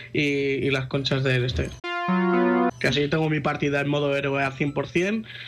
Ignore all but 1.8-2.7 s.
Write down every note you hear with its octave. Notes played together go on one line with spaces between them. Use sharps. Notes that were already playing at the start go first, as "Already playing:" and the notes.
F4
F#3
B3